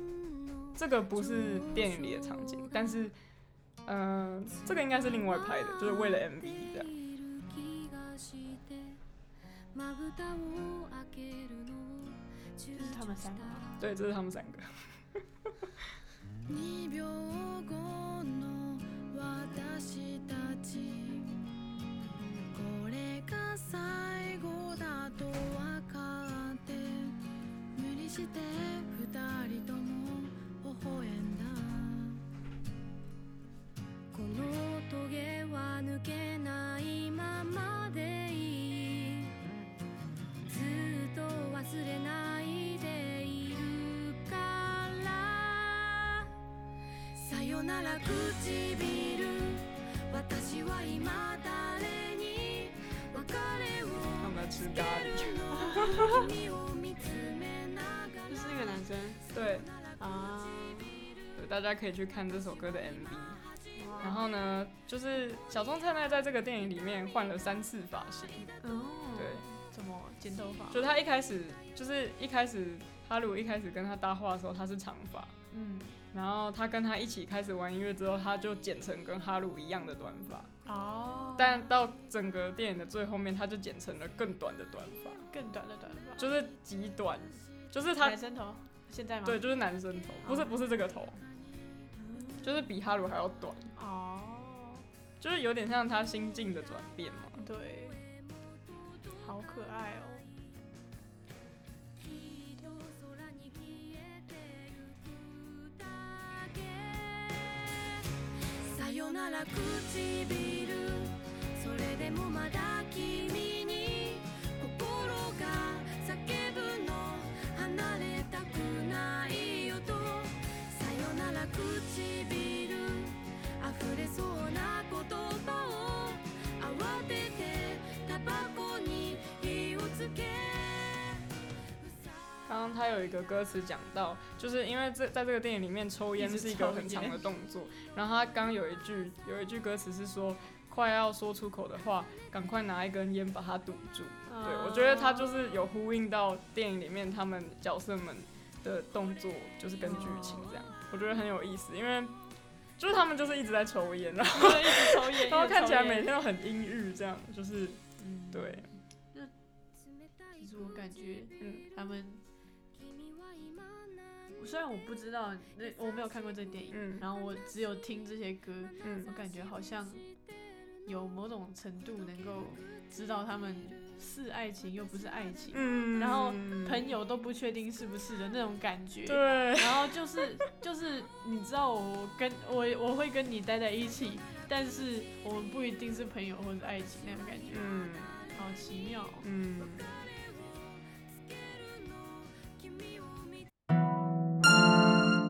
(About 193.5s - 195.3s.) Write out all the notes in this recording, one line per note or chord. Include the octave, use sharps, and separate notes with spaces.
E3 F#3 B3
F3 A3 D4 A5 F6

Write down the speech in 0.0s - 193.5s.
这个不是电影里的场景，但是，嗯、这个应该是另外拍的，就是为了 MV 这样。这是他们三个吗？对，这是他们三个。2秒 後の私たちこれが最後だと分かって無理して二人とも微笑んだ。この棘は抜けないままでいい。ずっと忘れないでいるから。さよなら唇。私は今を他们在吃咖告げ喱。るの君を見つめなが就是那个男生对，啊，对大家可以去看这首歌的 MV。然后呢，就是小松菜奈在这个电影里面换了三次发型。哦，对，怎么剪头发？就他一开始就是一开始哈鲁一开始跟他搭话的时候他是长发，嗯，然后他跟他一起开始玩音乐之后，他就剪成跟哈鲁一样的短发。哦，但到整个电影的最后面，他就剪成了更短的短发，更短的短发，就是极短，就是他男生头，现在吗？对，就是男生头，不是不是这个头，就是比哈鲁还要短，哦，就是有点像他心境的转变嘛。对，好可爱哦。きっと空に消えてゆくだけさよなら唇それでもまだ刚刚他有一个歌词讲到，就是因为这在这个电影里面抽烟是一个很长的动作，然后他刚有一句有一句歌词是说，快要说出口的话，赶快拿一根烟把它堵住。对我觉得他就是有呼应到电影里面他们角色们的动作，就是跟剧情这样，我觉得很有意思，因为就是他们就是一直在抽烟，然后， 一直抽烟，然后看起来每天都很阴郁，这样就是嗯，对。其实我感觉嗯他们，虽然我不知道那我没有看过这电影，嗯。然后我只有听这些歌，嗯。我感觉好像有某种程度能够知道他们是爱情又不是爱情，嗯，然后朋友都不确定是不是的那种感觉。对，然后就是就是你知道我跟我我会跟你待在一起，但是我们不一定是朋友或者爱情那种感觉，嗯。好奇妙哦。嗯，